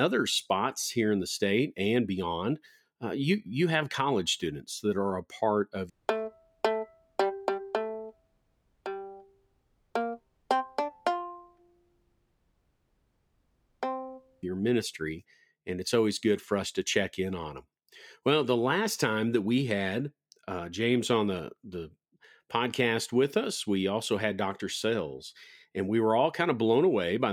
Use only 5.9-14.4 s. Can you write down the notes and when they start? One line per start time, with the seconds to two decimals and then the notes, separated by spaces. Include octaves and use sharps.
6.09 A3
6.64 A3
7.19 G3
7.48 G3
7.75 A3
8.86 G3
9.95 A#3
10.51 C4
10.78 D4
11.07 F4
13.83 C4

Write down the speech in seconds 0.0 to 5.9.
other spots here in the state and beyond, uh, you you have college students that are a part of